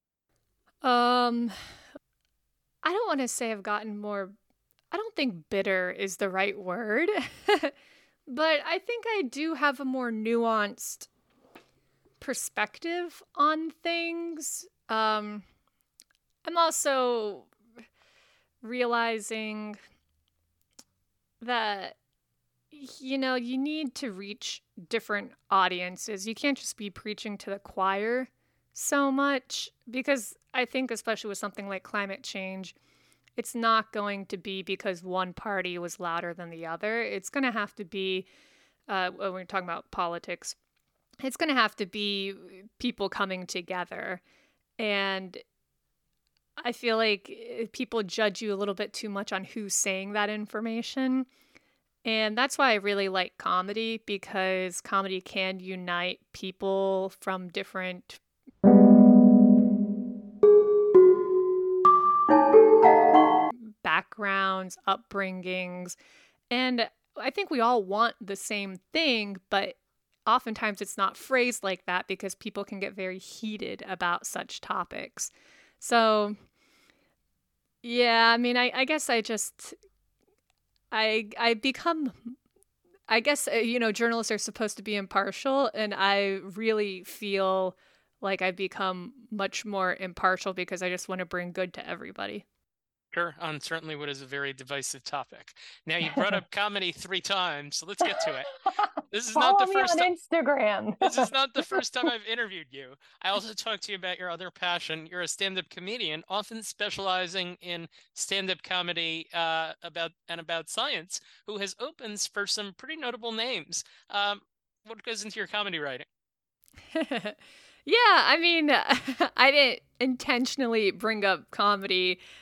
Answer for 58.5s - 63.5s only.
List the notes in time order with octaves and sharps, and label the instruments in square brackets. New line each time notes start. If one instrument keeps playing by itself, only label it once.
[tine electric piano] G3 G#3 B3
[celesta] G#4
F#4
D6
[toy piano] D#4 E4 C#5 G#5 A5
G4 A4
D#5 F5 F#5 A5 A#5
D#4 F#5 C6 C#6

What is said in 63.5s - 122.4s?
backgrounds, upbringings. And I think we all want the same thing, but oftentimes it's not phrased like that because people can get very heated about such topics. So, yeah, I mean, I, I guess I just, I, I become, I guess, uh, you know, journalists are supposed to be impartial, and I really feel like I've become much more impartial because I just want to bring good to everybody. Sure, on certainly what is a very divisive topic. Now you brought up comedy three times, so let's get to it. This is Follow not the me first on time. Instagram. This is not the first time I've interviewed you. I also talked to you about your other passion. You're a stand-up comedian, often specializing in stand-up comedy uh, about and about science, who has opens for some pretty notable names. Um, what goes into your comedy writing? yeah, I mean, I didn't intentionally bring up comedy